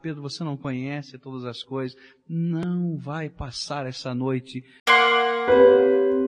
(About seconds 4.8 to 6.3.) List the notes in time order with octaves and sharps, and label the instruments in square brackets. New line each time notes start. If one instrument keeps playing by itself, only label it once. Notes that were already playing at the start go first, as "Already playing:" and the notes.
[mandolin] A#3 F#5 C6
[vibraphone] C4 G4 C#5 [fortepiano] B4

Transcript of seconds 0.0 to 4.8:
Pedro, você não conhece todas as coisas. Não vai passar essa noite.